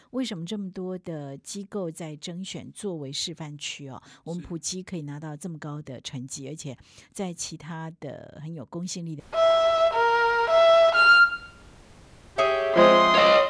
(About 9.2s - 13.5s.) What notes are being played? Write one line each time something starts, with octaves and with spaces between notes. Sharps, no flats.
E5
A#4
E5
F6
G4 G#4 C#5 E5
F3 G#3 C4 C6 D#6
C#5 D#5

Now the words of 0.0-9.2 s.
为什么这么多的机构在征选作为示范区哦？我们普基可以拿到这么高的成绩，而且在其他的很有公信力的。